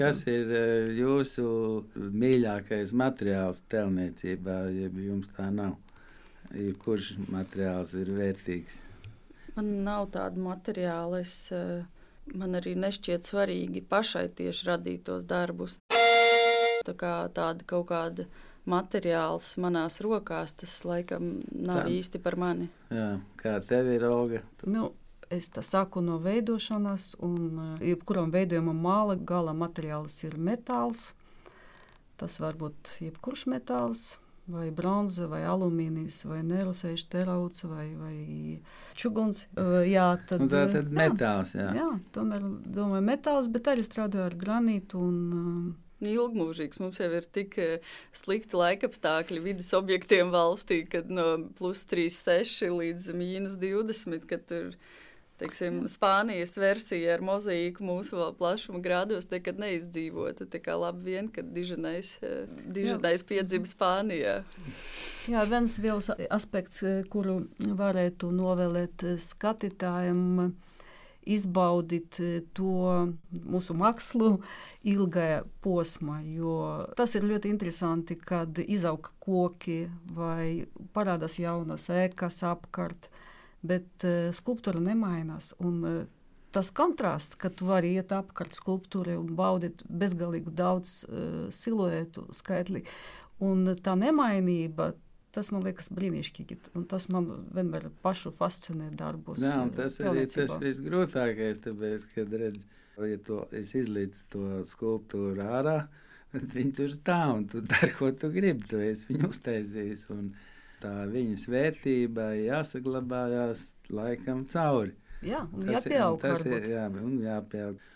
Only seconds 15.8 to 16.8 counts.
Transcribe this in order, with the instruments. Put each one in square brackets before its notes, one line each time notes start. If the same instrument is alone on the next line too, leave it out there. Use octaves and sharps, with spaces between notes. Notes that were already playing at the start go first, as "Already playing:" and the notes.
[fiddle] A#4 F5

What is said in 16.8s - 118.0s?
Tā kā tāda kaut kāda materiāls manās rokās, tas laikam nav Tā. īsti par mani. Jā, kā tev ir auga? Nu, Es tā saku no veidošanas, un eh, jebkuram veidojumam māla gala materiāls ir metāls. Tas var būt jebkurš metāls, vai bronza, vai alumīnijas, vai nerosēža terauts, vai, vai čuguns. Jā, tad, un tā tad metāls, jā. Jā, tomēr domāju metāls, bet arī strādāju ar granītu un ilgmūžīgs. Mums jau ir tik slikti laikapstākļi vidas objektiem valstī, kad no plus 3,6 līdz mīnus 20, kad tur teiksim, Spānijas versija ar mozaīku mūsu plašuma grādos nekad neizdzīvota. Tā kā labi vien, ka diženais, eh, diženais piedzima Spānijā. Jā, viens vēl aspekts, eh, kuru varētu novēlēt skatītājiem izbaudīt to mūsu mākslu ilgā posmā. Tas ir ļoti interesanti, kad izaug koki vai parādās jaunas ēkas apkārt, bet e, skulptūra nemainās. Un, e, Tas kontrasts, ka tu vari iet apkārt skulptūrai un baudīt bezgalīgi daudz uh, siluetu skaitli, un tā nemainība, Tas man liekas brīnišķīgi. Tas man vienmēr pašu fascinē darbos. Jā, tas ir tas visgrūtākais, tāpēc, kad redz, ja to, es izlīdzu to skulptūru ārā, tad viņi tur stāv un tu dari, ko tu gribi. Tu esi viņu uztaisījis. Tā viņas vērtība jāsaglabājās laikam cauri. Jā, un tas jāpieaug. Ir, tas ir, jā, un jāpieaug.